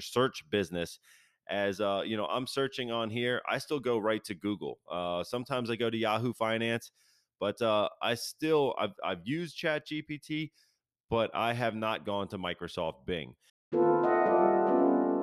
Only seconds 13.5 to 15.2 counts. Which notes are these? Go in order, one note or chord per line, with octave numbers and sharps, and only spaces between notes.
D#3 A#3 C4 F4 A4 B4
D#5 E5 F#5
G3 F4 A4 D5
B3 C#4 D4 F4 A4 B4